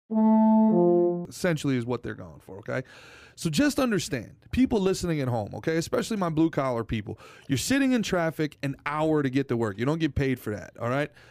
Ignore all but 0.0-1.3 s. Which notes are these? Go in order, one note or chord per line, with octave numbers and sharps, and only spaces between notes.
A3
F3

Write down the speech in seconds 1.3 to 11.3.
Essentially, is what they're going for. Okay, so just understand, people listening at home, okay, especially my blue collar people, you're sitting in traffic an hour to get to work. You don't get paid for that. All right,